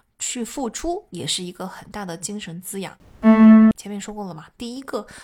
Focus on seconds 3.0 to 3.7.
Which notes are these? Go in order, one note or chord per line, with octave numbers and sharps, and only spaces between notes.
A3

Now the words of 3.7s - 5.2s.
前面说过了嘛，第一个